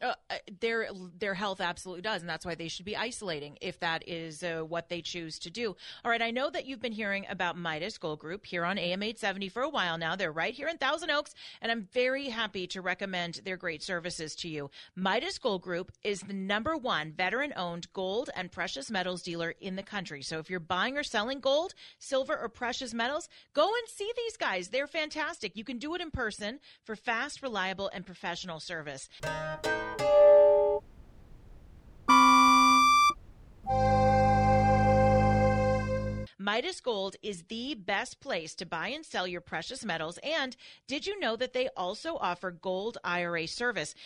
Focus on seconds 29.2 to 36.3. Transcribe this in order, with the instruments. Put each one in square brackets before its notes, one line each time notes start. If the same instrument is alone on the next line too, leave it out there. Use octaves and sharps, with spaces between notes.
[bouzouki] D#3 D#4
A2 D#4 B4 G5
D4 G#4
[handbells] C4 B5 C#6 [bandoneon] D6
[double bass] G#1 [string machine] C5 [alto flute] G5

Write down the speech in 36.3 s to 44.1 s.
Midas Gold is the best place to buy and sell your precious metals. And did you know that they also offer gold IRA service?